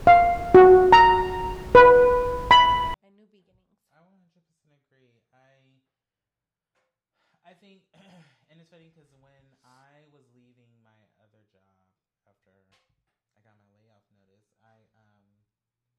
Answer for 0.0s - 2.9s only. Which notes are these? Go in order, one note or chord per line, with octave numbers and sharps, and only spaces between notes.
F5
F#4
A#5
B4
B5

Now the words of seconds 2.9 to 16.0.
and new beginnings. I 100% agree. I I think, and it's funny because when I was leaving my other job after I got my layoff notice, I um,